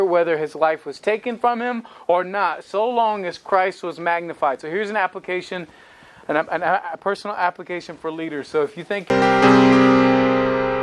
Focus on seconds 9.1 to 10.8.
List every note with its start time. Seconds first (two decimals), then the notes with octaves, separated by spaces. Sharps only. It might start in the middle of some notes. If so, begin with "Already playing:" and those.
Already playing: C3 G3 C4 A#4 C5
9.22 G4
9.42 C3 G3 C4 G#4
9.72 G4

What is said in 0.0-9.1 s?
whether his life was taken from him or not, so long as Christ was magnified. So here's an application, an, an, a personal application for leaders. So if you think